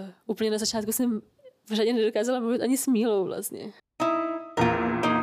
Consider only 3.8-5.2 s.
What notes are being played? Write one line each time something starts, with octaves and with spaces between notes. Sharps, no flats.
D#4 E4
A#1 E2 A#2 F4 A#4
A#3 D#4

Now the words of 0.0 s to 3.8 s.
úplně na začátku jsem pořádně nedokázala mluvit ani s Mílou vlastně.